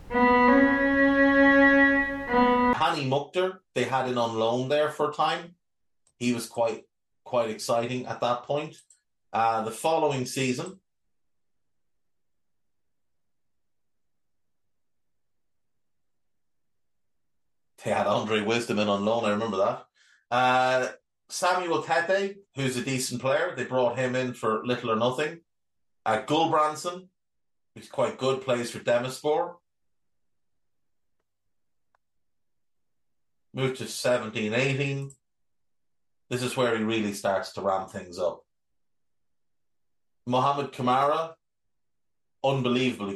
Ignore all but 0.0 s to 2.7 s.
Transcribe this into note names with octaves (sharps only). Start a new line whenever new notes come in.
B3
C#4
B3